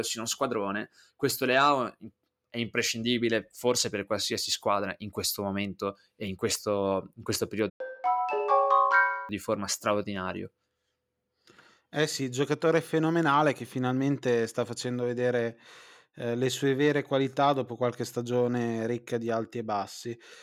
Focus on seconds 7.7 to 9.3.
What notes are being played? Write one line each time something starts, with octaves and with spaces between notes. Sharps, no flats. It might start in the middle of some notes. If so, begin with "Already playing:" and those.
C5
F#5 B5 E6
G#4 D5 A5 E7
C#5 G5 G#5 C#6 D6
G5 C6 C#6 D#6
B5 F6 G6 A#6 C#7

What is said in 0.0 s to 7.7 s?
sia uno squadrone, questo Leao è imprescindibile forse per qualsiasi squadra in questo momento e in questo, in questo periodo